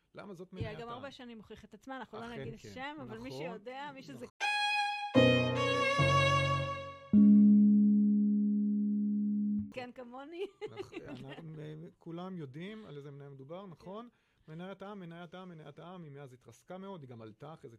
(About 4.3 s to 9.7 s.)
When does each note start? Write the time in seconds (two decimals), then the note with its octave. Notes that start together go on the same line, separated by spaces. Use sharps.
4.41 G#5
5.15 F#2 B2 C5 D#5
5.56 C#5
5.98 F#1
7.13 G#3 C#4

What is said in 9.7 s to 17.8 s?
כן כמוני, נכון, אנחנו- אה, כולם יודעים על איזה מניה מדובר, נכון? מניית העם, מניית העם, מניית העם, היא מאז התרסקה מאוד, היא גם עלתה אחרי זה